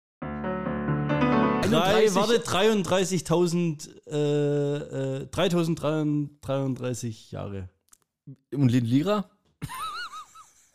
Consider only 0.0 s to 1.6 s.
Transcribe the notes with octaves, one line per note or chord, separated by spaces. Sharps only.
D2
F#3
D2
D3
D2 D4
B3
F#3 A3
B3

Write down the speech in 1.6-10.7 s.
31 warte, 33.000, äh, äh, 3.033 Jahre. Und Lira?